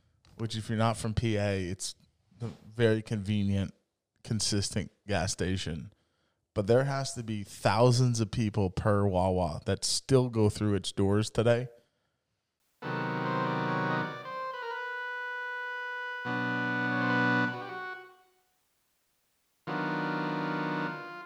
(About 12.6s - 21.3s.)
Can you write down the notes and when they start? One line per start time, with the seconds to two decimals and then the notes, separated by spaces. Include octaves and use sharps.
12.82 C3 D#3 F#3 B3 A4
13.25 C5
13.46 D5
13.68 C#5
13.90 D#5
13.96 D5
14.25 C5
14.53 B4
14.62 A#4
14.71 B4
16.25 B2 F#3 B3 D4
16.91 C#5
17.01 C5
17.10 B4
17.53 F#4
17.61 G4
17.69 F#4
19.67 D#3 F#3 B3 D4 F4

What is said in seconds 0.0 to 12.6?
which if you're not from PA, it's a very convenient, consistent gas station. But there has to be thousands of people per Wawa that still go through its doors today.